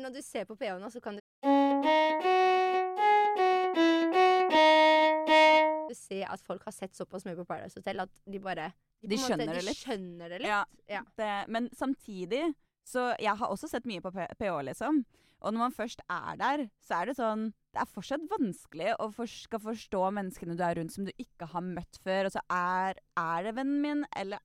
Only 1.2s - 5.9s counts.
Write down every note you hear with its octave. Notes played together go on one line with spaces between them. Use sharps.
C#4
D#4
F#4
G#4
F#4
E4
F#4
D#4
D#4